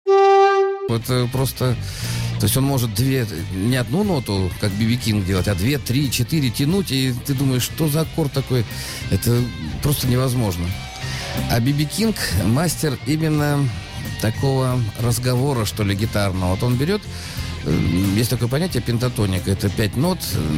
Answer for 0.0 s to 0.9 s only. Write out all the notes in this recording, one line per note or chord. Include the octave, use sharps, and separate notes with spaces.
G4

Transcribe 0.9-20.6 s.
Это просто... То есть он может две, не одну ноту, как Биби Кинг делать, а две, три, четыре тянуть, и ты думаешь, что за аккорд такой? Это просто невозможно. А Биби Кинг мастер именно такого разговора, что ли, гитарного. Вот он берет, есть такое понятие пентатоника, это пять нот, э,